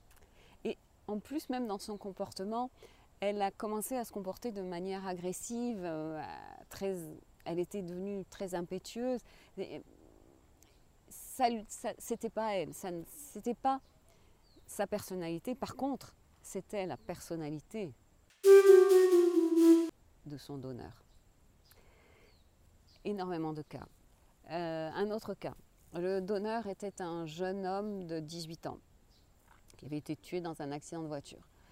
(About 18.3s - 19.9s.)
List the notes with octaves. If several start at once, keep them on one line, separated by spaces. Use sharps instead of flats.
G4
F#4
F#4
F4
E4
E4